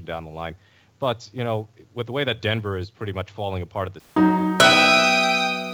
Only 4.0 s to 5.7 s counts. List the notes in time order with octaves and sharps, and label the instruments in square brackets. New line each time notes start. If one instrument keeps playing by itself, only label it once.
[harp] F#3 [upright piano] D#4
[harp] B3 [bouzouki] E5 [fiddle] G5 D#6 [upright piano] F#6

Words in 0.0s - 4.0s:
down the line. But you know, with the way that Denver is pretty much falling apart at the